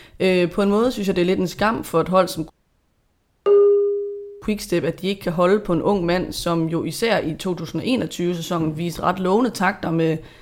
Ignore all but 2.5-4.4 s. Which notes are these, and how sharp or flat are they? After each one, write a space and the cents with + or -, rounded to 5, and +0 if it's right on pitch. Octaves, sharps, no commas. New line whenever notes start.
G#4 -40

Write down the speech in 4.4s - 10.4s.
Quickstep, at de ikke kan holde på en ung mand, som jo især i 2021-sæsonen viste ret lovende takter med